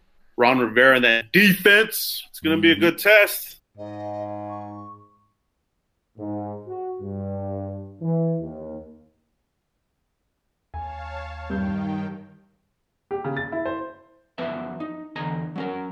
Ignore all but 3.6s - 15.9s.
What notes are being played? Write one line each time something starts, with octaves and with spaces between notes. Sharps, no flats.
G#2 D#5
C#6
G#2
F#4
G2
E3
D#2
D#2 C#5 F5 G#5 A5
G2 D#3 G5 G6
G4
C#3
A6
E4
C5
F#2 F3 B3 B4 C5 E5
D#4
E2 D3 D#5 G#5 A#5
F#3 C#4 A#4